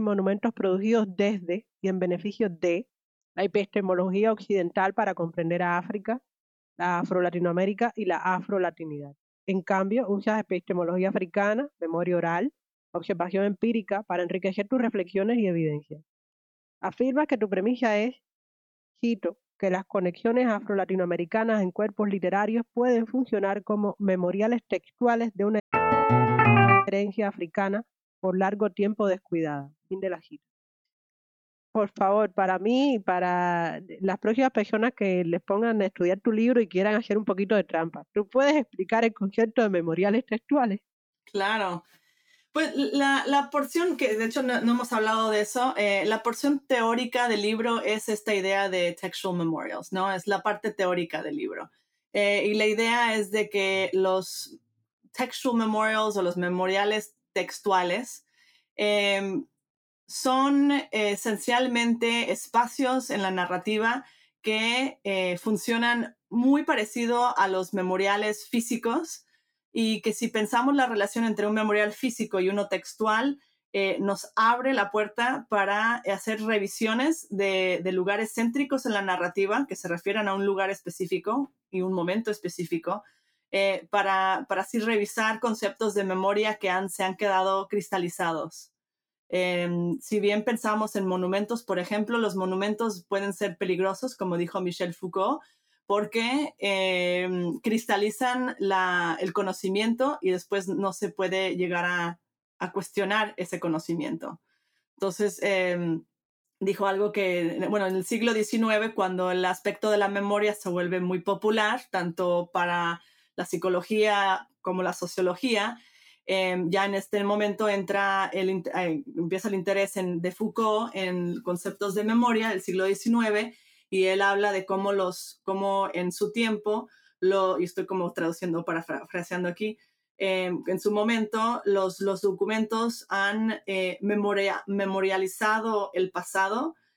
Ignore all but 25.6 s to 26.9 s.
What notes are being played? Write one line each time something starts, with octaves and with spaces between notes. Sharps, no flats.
E2 A4
C#4
B2
B2
A4
A#2 G#4
G4
G3
G4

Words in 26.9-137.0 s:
herencia africana por largo tiempo descuidada. Fin de la cita. Por favor, para mí y para las próximas personas que les pongan a estudiar tu libro y quieran hacer un poquito de trampa, ¿tú puedes explicar el concepto de memoriales textuales? Claro. Pues la, la, porción, que de hecho no, hemos hablado de eso, eh, la porción teórica del libro es esta idea de textual memorials, ¿no? Es la parte teórica del libro. Eh, y la idea es de que los textual memorials o los memoriales textuales em, son esencialmente espacios en la narrativa que eh, funcionan muy parecido a los memoriales físicos y que si pensamos la relación entre un memorial físico y uno textual, eh, nos abre la puerta para hacer revisiones de, lugares céntricos en la narrativa que se refieran a un lugar específico y un momento específico, eh, para, para, así revisar conceptos de memoria que han, se han quedado cristalizados. Em, si bien pensamos en monumentos, por ejemplo, los monumentos pueden ser peligrosos, como dijo Michel Foucault, porque em, cristalizan el conocimiento y después no se puede llegar a, cuestionar ese conocimiento. Entonces, em, dijo algo que, bueno, en el siglo XIX, cuando el aspecto de la memoria se vuelve muy popular, tanto para la psicología como la sociología, em, ya en este momento entra el, eh, empieza el interés en, de Foucault en conceptos de memoria del siglo XIX y él habla de cómo los, cómo en su tiempo, lo, y estoy como traduciendo, parafraseando aquí, em, en su momento los, los documentos han eh, memorializado el pasado